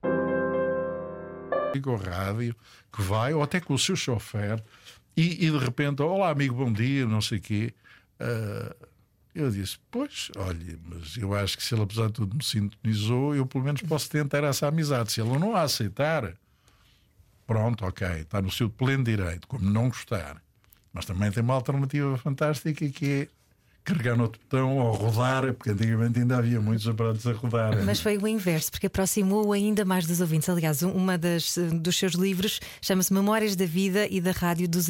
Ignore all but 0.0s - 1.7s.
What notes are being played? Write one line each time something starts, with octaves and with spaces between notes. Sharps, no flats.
F2 C3 E3 G3 C5
C5
C5
D5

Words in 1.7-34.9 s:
liga ao rádio, que vai, ou até com o seu chofer, e, e de repente, olá amigo, bom dia, não sei o quê. Ah, eu disse, pois, olha, mas eu acho que se ele apesar de tudo me sintonizou, eu pelo menos posso tentar essa amizade. Se ele não a aceitar, pronto, ok, está no seu pleno direito, como não gostar. Mas também tem uma alternativa fantástica que é carregar no outro botão ou rodar, porque antigamente ainda havia muitos aparatos a rodar. Mas foi o inverso, porque aproximou ainda mais dos ouvintes. Aliás, um- uma das dos seus livros chama-se Memórias da Vida e da Rádio dos